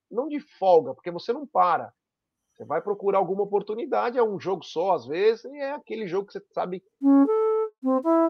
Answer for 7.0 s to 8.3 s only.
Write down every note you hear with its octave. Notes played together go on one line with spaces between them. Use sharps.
C#4
A4
C4
E4